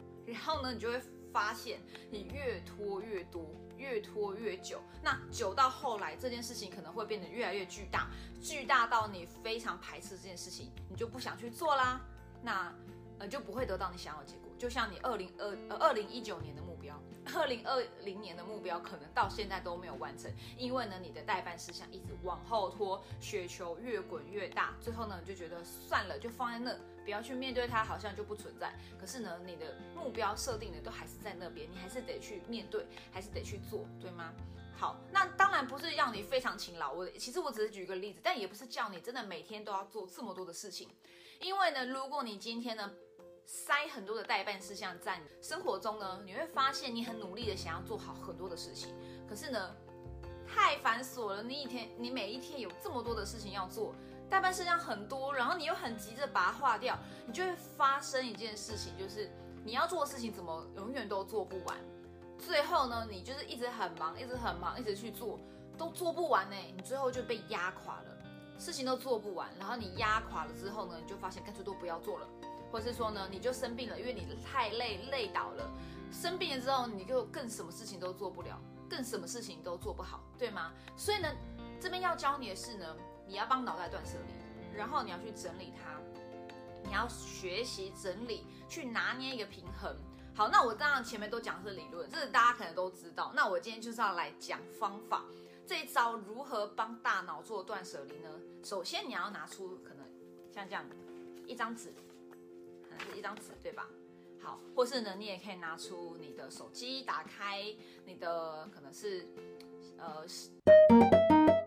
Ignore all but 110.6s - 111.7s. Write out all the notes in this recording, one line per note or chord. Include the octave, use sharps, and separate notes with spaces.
D#5
A#3
G5
E5
D#4
E5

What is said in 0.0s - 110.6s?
然后呢，你就会。发现你越拖越多，越拖越久，那久到后来这件事情可能会变得越来越巨大，巨大到你非常排斥这件事情，你就不想去做啦，那呃就不会得到你想要的结果。就像你二零二呃二零一九年的目标，二零二零年的目标可能到现在都没有完成，因为呢你的代办事项一直往后拖，雪球越滚越大，最后呢就觉得算了，就放在那，不要去面对它，好像就不存在。可是呢你的目标设定的都还是在那边，你还是得去面对，还是得去做，对吗？好，那当然不是要你非常勤劳，我其实我只是举个例子，但也不是叫你真的每天都要做这么多的事情，因为呢，如果你今天呢塞很多的代办事项在你生活中呢，你会发现你很努力的想要做好很多的事情，可是呢太繁琐了，你一天你每一天有这么多的事情要做，代办事项很多，然后你又很急着把它划掉，你就会发生一件事情，就是你要做的事情怎么永远都做不完。最后呢，你就是一直很忙，一直很忙，一直去做，都做不完呢。你最后就被压垮了，事情都做不完。然后你压垮了之后呢，你就发现干脆都不要做了，或是说呢，你就生病了，因为你太累，累倒了。生病了之后，你就更什么事情都做不了，更什么事情都做不好，对吗？所以呢，这边要教你的是呢，你要帮脑袋断舍离，然后你要去整理它，你要学习整理，去拿捏一个平衡。好，那我当然前面都讲的是理论，这是大家可能都知道。那我今天就是要来讲方法，这一招如何帮大脑做断舍离呢？首先你要拿出可能像这样一张纸，是一张纸，对吧？好，或是呢，你也可以拿出你的手机，打开你的可能是呃